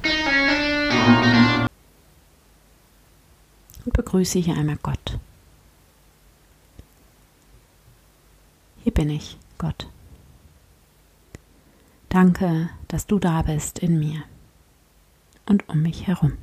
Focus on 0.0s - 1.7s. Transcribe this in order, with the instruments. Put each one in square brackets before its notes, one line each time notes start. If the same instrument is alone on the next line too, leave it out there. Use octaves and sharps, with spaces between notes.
[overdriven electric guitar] D#4
C#4
D4
[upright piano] B2 [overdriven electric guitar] D#4
[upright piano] A2
A#2
[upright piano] B2 [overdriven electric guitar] D#4
[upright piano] A#2 [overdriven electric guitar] D4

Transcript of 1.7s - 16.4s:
und begrüße hier einmal Gott. Hier bin ich, Gott. Danke, dass du da bist in mir und um mich herum.